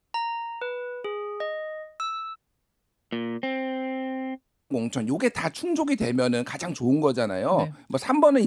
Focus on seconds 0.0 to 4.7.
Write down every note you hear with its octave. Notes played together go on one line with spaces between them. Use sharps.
A#5
B4
G#4
D#5
E6
A#2
C4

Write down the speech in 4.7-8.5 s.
공천. 요게 다 충족이 되면은 가장 좋은 거잖아요. 네. 뭐 3번은